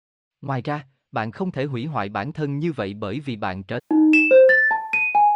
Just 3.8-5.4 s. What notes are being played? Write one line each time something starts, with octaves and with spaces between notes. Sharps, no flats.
D#4
E7
C5
A6
A5
D#7
G#5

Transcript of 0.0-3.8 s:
Ngoài ra, bạn không thể hủy hoại bản thân như vậy bởi vì bạn trở